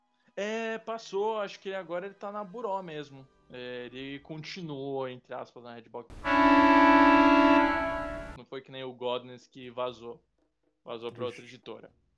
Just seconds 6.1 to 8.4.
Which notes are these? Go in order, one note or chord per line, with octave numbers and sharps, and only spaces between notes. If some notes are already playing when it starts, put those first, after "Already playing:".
C#4 D4 E4